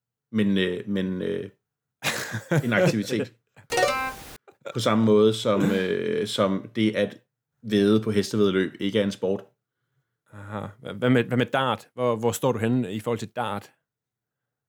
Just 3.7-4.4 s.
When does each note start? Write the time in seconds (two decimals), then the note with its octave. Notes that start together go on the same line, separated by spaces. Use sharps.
3.72 A#4
3.77 F#4
3.83 D5
3.88 C4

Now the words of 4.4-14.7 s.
På samme måde som, øh, som det at væde på hestevedløb ikke er en sport. Aha. Hvad med, hvad med dart? Hvor, hvor står du henne i forhold til dart?